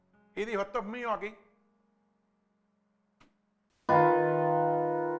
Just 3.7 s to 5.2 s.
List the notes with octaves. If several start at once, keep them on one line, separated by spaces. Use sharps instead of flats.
D#3 F4 B4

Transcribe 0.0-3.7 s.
y dijo, esto es mío aquí.